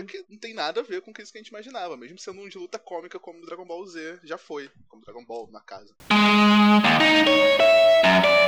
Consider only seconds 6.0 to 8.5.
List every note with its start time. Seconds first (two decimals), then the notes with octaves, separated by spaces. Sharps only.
6.11 G#3
6.84 D#2
7.00 D#4
7.27 C#5
7.60 E5
8.04 F#2
8.24 D5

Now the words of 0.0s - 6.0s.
que não tem nada a ver com isso que a gente imaginava. Mesmo sendo um de luta cômica como o Dragon Ball Z já foi. Como Dragon Ball na casa.